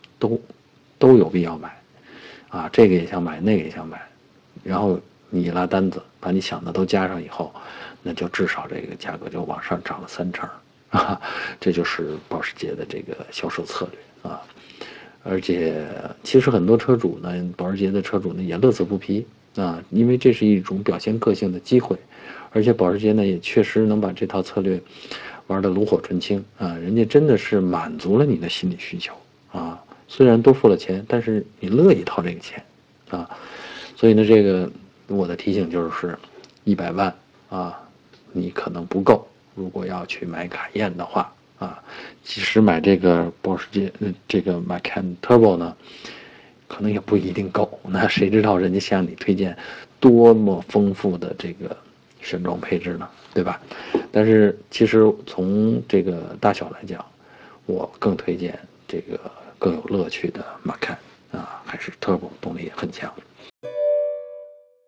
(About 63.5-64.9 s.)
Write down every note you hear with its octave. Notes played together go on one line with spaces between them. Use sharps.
B4 C#5 D5